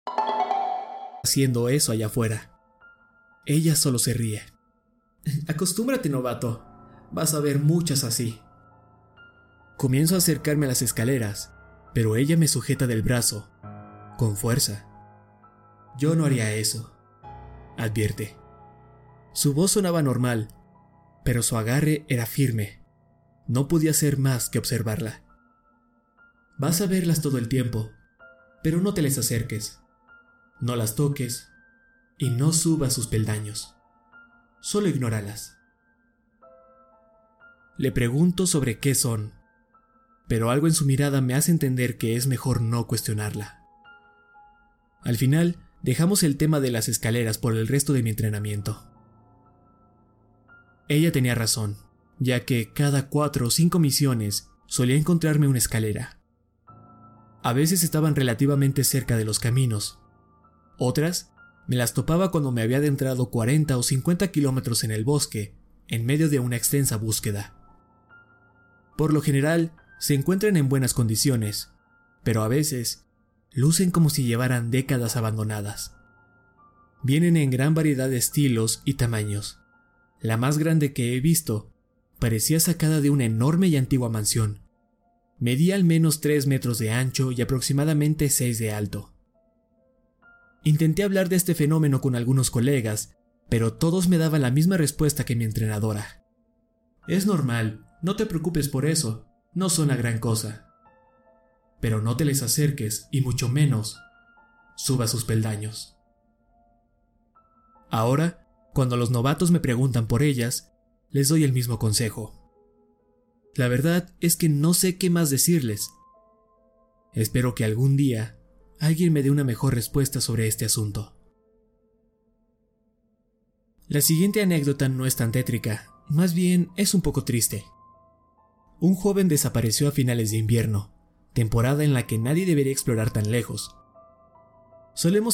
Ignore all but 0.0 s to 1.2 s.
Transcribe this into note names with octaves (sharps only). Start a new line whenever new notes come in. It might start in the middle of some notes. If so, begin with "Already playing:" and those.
B5
A5
E5
F#5
G5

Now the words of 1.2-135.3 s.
haciendo eso allá afuera. Ella solo se ríe. Acostúmbrate, novato. Vas a ver muchas así. Comienzo a acercarme a las escaleras pero ella me sujeta del brazo, con fuerza. Yo no haría eso, advierte. Su voz sonaba normal, pero su agarre era firme. No podía hacer más que observarla. Vas a verlas todo el tiempo, pero no te les acerques, no las toques y no subas sus peldaños. Solo ignóralas. Le pregunto sobre qué son, pero algo en su mirada me hace entender que es mejor no cuestionarla. Al final, dejamos el tema de las escaleras por el resto de mi entrenamiento. Ella tenía razón, ya que cada cuatro o cinco misiones solía encontrarme una escalera. A veces estaban relativamente cerca de los caminos. Otras me las topaba cuando me había adentrado 40 o 50 kilómetros en el bosque, en medio de una extensa búsqueda. Por lo general, se encuentran en buenas condiciones, pero a veces lucen como si llevaran décadas abandonadas. Vienen en gran variedad de estilos y tamaños. La más grande que he visto parecía sacada de una enorme y antigua mansión. Medía al menos 3 metros de ancho y aproximadamente 6 de alto. Intenté hablar de este fenómeno con algunos colegas, pero todos me daban la misma respuesta que mi entrenadora. Es normal, no te preocupes por eso, no son la gran cosa. Pero no te les acerques y mucho menos suba sus peldaños. Ahora, cuando los novatos me preguntan por ellas, les doy el mismo consejo. La verdad es que no sé qué más decirles. Espero que algún día alguien me dé una mejor respuesta sobre este asunto. La siguiente anécdota no es tan tétrica, más bien es un poco triste. Un joven desapareció a finales de invierno, temporada en la que nadie debería explorar tan lejos. Solemos